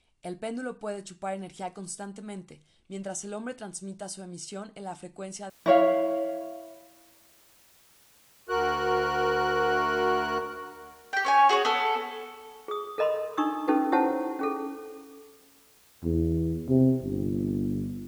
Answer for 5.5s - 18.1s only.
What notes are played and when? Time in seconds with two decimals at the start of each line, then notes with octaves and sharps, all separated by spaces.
5.66 E4 C#5 F5
8.49 D2 F#4 A#4 F#6
11.13 G4 G5
11.25 C#4 C#5 G#5
11.49 F#4 G#4 C5 C#5
11.65 B3 A4 F6
12.68 G#4 D#6
12.98 A4 A#4 D#5 B5 C6
13.37 D4 D#4 C#6 D#6 E6
13.68 C#4 D#4 G4 A4 B4
13.92 E4 G4 C5 C#5 F#5 A5
14.39 C#4 G#4 A4
16.04 E2
16.69 C3
17.03 G1